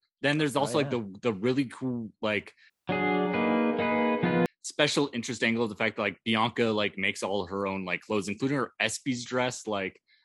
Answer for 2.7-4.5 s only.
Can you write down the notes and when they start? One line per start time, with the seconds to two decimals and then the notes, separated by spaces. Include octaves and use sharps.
2.89 F#3 D4 G#4
3.34 A#3 D#4 G#4 B4
3.79 A#3 D#4 G#4 B4
4.23 F3 B3 F4 B4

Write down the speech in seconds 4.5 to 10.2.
special interest angle of the fact that like Bianca like makes all her own like clothes, including her Espy's dress, like